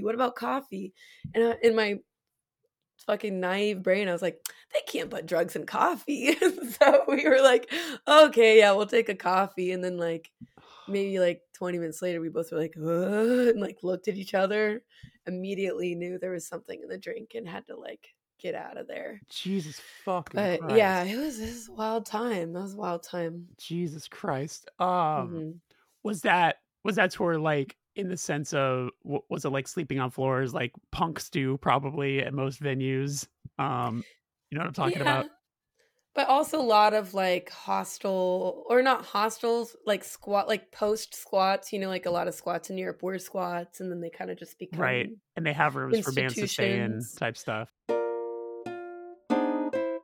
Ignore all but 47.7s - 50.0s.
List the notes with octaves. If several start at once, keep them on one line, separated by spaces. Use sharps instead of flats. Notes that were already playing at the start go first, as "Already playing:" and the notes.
F4 A#4 D5
F4
B3 D4 D#4 G#4 C5
E4 C5